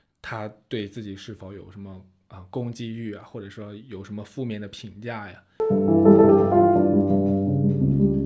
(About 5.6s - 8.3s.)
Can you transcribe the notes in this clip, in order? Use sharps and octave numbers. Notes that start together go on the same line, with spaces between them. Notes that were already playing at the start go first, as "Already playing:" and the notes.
Already playing: A4
G2
E3
G3 A4
G2 A4
G4
G2
F4
E3
G2 D4
G3
G2
G2
C#3
G3
C#2
G3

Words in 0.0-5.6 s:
他对自己是否有什么啊、攻击欲啊，或者说有什么负面的评价呀